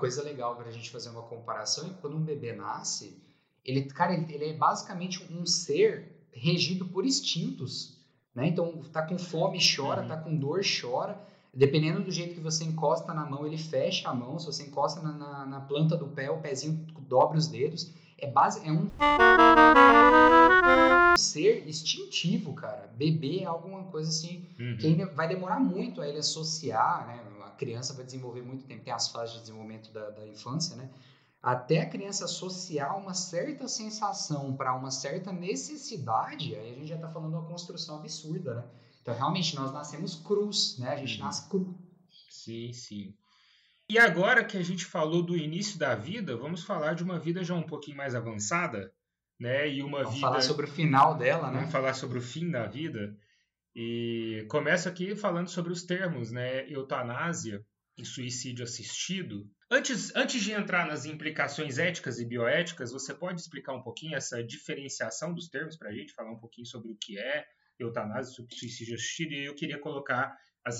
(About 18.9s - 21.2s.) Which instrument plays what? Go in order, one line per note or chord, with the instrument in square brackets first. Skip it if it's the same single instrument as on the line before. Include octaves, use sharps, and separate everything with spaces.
[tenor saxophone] D4
[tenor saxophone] A#3 [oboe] F#4
[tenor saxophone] A#3 [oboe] E4
[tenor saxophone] A#3 [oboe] D#4
[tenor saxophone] B3 [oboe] C#4
[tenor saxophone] A#3 [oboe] D4
[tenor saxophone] B3
[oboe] D#4
E4
F#4
[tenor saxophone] C4 [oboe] F4
[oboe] E4
F4